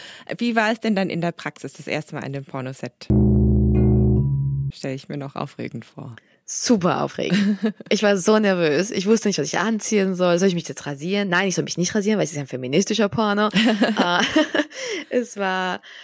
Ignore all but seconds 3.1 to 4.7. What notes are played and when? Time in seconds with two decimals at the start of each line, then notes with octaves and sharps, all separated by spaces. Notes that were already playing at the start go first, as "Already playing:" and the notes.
Already playing: C#2 B2 G#3 D#4 F#4
3.34 C#2
3.75 B2 G#3 D#4 F#4
4.17 C#3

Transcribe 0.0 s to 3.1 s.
Wie war es denn dann in der Praxis das erste Mal an dem Pornoset?